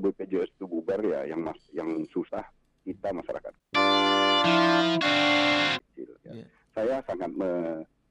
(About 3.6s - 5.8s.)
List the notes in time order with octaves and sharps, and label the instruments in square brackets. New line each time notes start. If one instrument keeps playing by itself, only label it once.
[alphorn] G2 [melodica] D4 F4 [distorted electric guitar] D5
[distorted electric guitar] F3 [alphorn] E4
[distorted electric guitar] C4 F#4 [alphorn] D4 [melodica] F5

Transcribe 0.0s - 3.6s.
BPJS itu bubar ya yang mas yang susah kita masyarakat